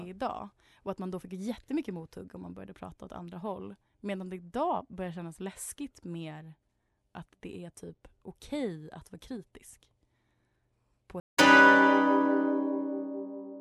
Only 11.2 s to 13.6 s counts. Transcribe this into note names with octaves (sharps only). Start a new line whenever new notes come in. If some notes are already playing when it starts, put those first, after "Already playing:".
G3 C#4 D#4 B4 C#5